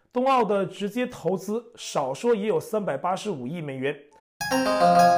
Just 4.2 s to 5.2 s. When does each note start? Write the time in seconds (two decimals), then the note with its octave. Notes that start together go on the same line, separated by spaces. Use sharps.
4.41 G#5
4.51 C4 A#5
4.66 G#3
4.81 F3
4.95 F3 G#5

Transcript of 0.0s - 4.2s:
冬奥的直接投资少说也有三百八十五亿美元。